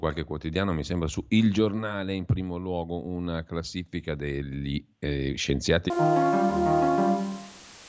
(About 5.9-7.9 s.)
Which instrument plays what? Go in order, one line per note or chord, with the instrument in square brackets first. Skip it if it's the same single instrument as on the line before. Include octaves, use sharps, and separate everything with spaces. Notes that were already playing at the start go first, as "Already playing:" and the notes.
Already playing: [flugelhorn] F4
[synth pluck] D#3
C#4
G3
[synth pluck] D#2 [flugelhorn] F4
[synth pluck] D#3
C#4
G3